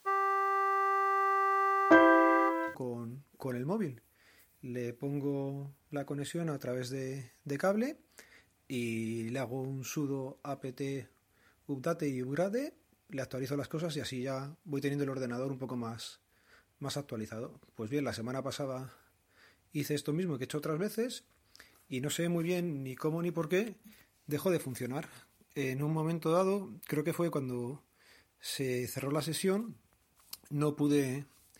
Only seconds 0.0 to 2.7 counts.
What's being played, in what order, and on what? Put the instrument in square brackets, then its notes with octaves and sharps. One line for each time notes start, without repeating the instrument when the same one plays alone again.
[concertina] G4
[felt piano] E4 C5 G6